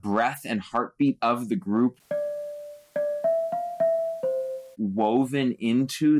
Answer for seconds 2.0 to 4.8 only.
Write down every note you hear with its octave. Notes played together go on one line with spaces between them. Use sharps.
D5
D5
E5
F5
E5
C5